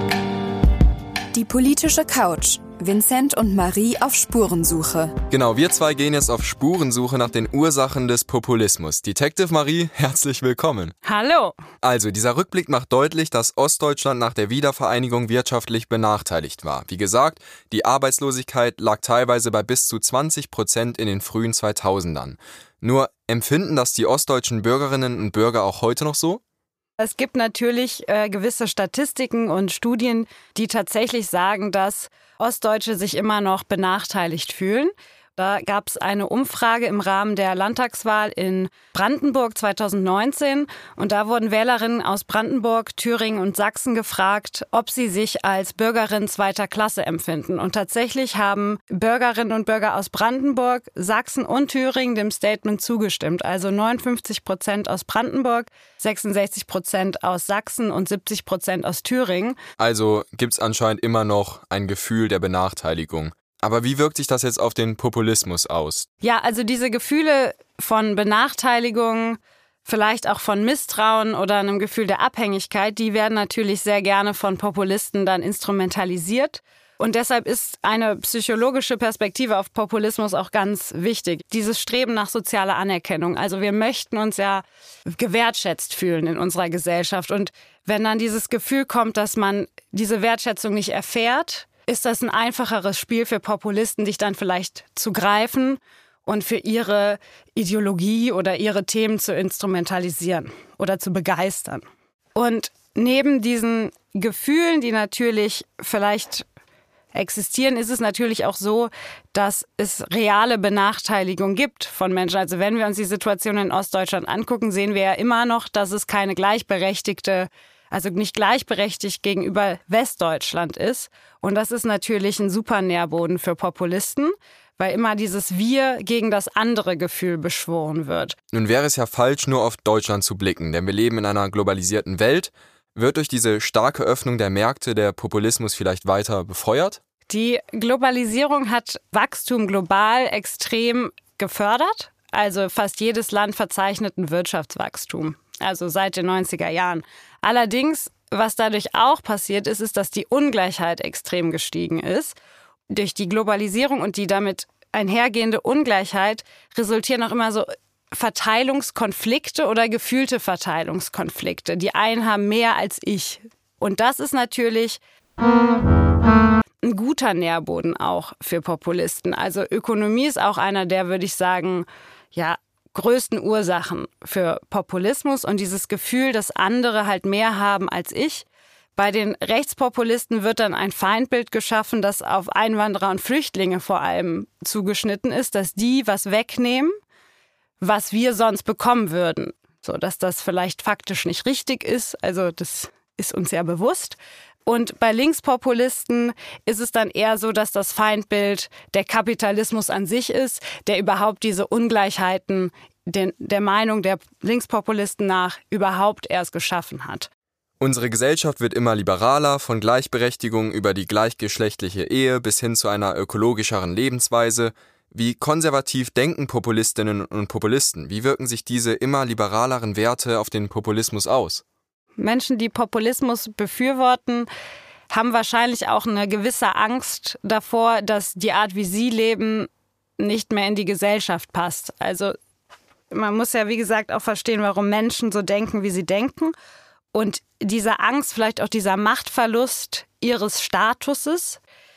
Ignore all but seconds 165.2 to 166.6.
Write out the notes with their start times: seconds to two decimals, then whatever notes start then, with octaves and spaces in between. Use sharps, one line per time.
165.40 A#3 B3
165.83 G1 E2
166.21 A3 A#3